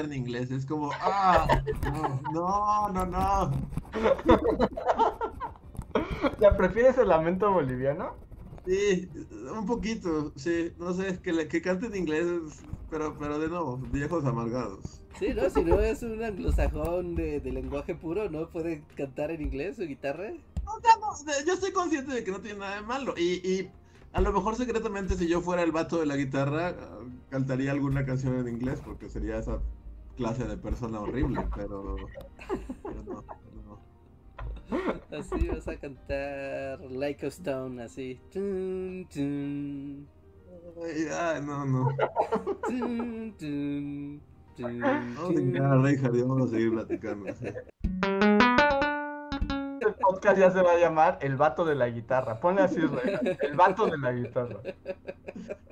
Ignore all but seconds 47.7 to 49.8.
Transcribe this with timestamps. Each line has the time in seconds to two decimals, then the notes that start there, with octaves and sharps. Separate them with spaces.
47.84 F#3
48.03 G3
48.21 G#3
48.40 B3
48.58 D4
48.70 C#4
48.82 D4
49.32 C#4
49.41 D4
49.50 C#4